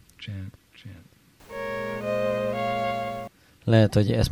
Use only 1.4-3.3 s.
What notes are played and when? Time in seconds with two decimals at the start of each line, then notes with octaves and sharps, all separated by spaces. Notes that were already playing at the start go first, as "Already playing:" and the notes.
1.50 A#2 G#3 A#4 C#5
2.03 C5 D#5
2.55 C#5 F5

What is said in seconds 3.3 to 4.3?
Lehet, hogy ezt